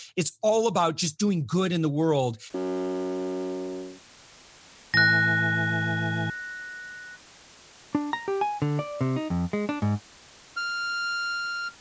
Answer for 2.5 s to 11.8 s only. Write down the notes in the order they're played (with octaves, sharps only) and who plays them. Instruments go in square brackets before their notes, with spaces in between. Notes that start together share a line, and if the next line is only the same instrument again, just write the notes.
[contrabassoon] F#2
[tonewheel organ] A2 E3 G#5 [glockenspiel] F#6 A#6
[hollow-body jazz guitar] D4
A#5
G4
G#5
D3
D5
C3
D#4
F2
G#3
D4
G#2
[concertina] F6